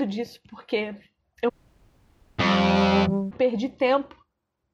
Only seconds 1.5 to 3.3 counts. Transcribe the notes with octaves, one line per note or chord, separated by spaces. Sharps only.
F2 G3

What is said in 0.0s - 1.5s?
disso, porque eu